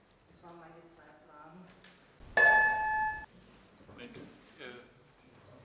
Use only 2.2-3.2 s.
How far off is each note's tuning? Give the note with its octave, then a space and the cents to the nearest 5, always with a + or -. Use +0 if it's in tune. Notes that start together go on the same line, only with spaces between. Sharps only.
A5 -30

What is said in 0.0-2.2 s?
Das waren meine zwei Fragen.